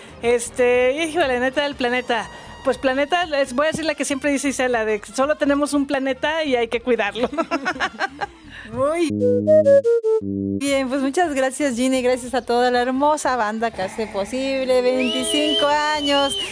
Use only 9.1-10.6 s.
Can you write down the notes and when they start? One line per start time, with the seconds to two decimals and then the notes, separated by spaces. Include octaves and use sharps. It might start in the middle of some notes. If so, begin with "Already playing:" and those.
Already playing: G#2
9.21 B4
9.47 D#5
9.65 C#5
9.84 A#4
10.03 A4
10.22 G2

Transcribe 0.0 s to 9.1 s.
Este, híjole, neta del planeta. Pues planeta, les voy a decir la que siempre dice Isela, de que solo tenemos un planeta y hay que cuidarlo. Muy